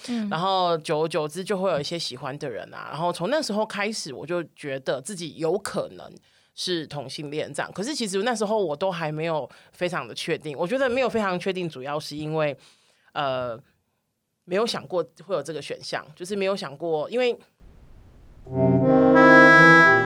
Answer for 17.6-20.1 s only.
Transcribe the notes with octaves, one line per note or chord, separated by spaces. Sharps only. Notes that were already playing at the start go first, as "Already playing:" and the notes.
F#2 C3
D#3 C4
E4
E3
A#2 G4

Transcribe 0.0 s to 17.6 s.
嗯。然后久而久之就会有一些喜欢的人啊，然后从那时候开始，我就觉得自己有可能是同性恋这样。可是其实那时候我都还没有非常的确定，我觉得没有非常确定，主要是因为呃没有想过会有这个选项，就是没有想过，因为。